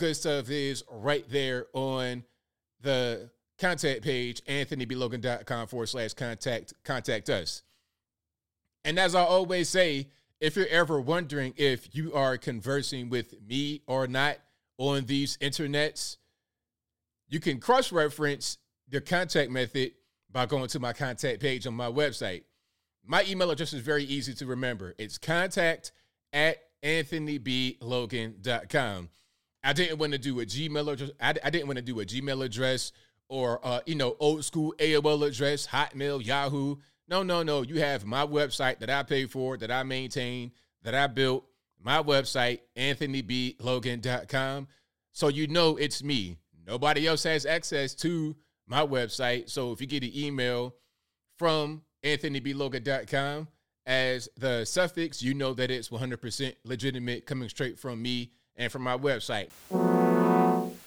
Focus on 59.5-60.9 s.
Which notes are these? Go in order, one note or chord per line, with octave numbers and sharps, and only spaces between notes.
F3 F#3 A3 B3